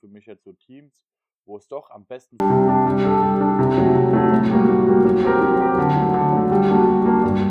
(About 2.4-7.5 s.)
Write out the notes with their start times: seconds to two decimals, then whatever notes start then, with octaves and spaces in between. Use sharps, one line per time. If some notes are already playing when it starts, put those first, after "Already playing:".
Already playing: G3 D4
2.50 C3
2.68 G3 D4
2.86 G3
3.04 D4 A4
3.22 G3
3.41 D4 A4
3.59 C3
3.77 F#3 A3
3.95 C3
4.13 F#3 A3
4.32 A2
4.50 G3 A#3 F#4
4.69 A2
4.87 G3 A#3 F#4
5.05 F#3
5.23 C4 G4 A#4
5.42 F#3
5.59 C4 G4 A#4
5.78 D3
5.96 F#3 A3
6.14 D3
6.32 F#3 A3
6.51 G3
6.69 A#3 D4 F#4
6.87 G3
7.06 A#3 D4 F#4
7.24 G2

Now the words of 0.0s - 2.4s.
für mich jetzt so Teams, wo es doch am besten